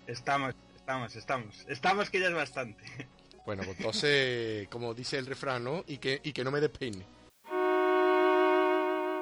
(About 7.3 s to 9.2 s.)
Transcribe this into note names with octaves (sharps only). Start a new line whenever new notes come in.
D#4 F#4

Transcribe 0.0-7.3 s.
Estamos, estamos, estamos. Estamos que ya es bastante. Bueno, pues entonces, como dice el refrán, ¿no? Y que, y que no me despeine.